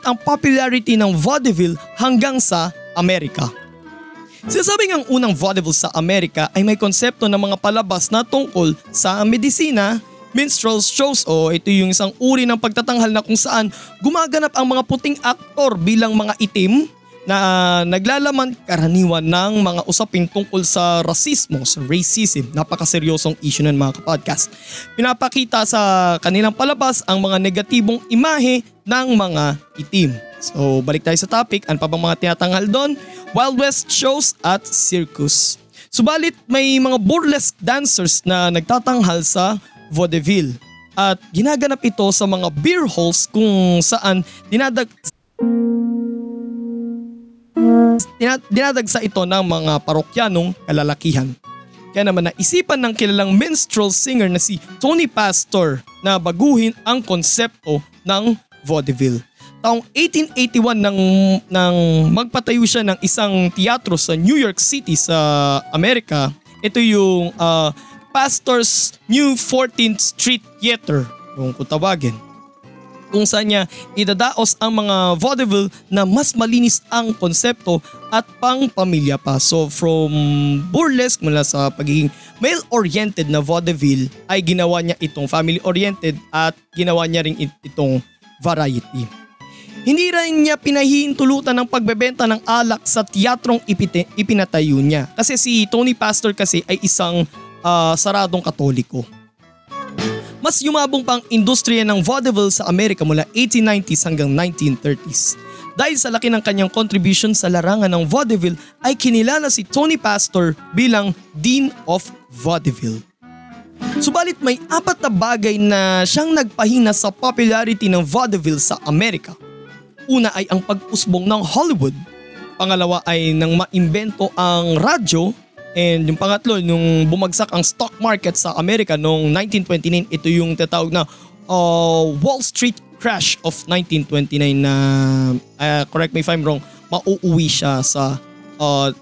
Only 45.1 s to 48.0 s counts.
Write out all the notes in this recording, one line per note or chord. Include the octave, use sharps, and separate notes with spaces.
A#3 C4 A#4
A#3 E4 E5